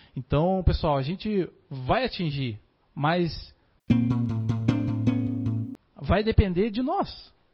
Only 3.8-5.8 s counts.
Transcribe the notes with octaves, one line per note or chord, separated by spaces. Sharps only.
A#2 A#3 C4
A#2
A2
A2
A2 C4 D4
A2
A2 B3 C#4
A2
A2